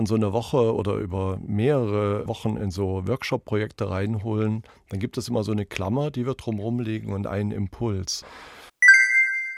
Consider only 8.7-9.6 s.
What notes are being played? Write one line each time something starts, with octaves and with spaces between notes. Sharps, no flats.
B6
G6
C7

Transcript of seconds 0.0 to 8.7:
in so eine Woche oder über mehrere Wochen in so Workshop-Projekte reinholen, dann gibt es immer so eine Klammer, die wir drumherum legen und einen Impuls.